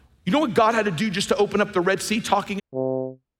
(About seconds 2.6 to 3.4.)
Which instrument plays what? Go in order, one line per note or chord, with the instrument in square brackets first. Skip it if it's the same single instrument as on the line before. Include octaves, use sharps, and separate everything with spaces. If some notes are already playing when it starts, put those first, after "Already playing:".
[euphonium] C3